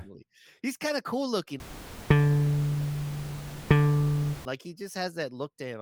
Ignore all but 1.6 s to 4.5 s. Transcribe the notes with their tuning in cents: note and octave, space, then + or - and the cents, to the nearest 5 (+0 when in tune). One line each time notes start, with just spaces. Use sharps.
D3 -15
D3 -5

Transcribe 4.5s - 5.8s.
Like he just has that look to him.